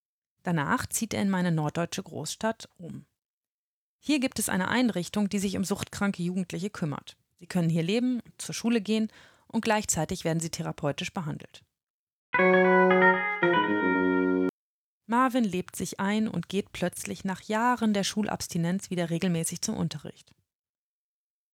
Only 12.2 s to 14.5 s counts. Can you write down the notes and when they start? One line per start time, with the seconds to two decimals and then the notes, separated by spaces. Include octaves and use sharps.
12.34 B4
12.39 F#3 C#5
12.54 C#5
12.64 B4
12.91 G#4
13.02 A#4
13.14 G#4
13.42 F3 A#4
13.53 G#2 B4
13.64 G#2 A#4
13.82 F#2
13.94 F#2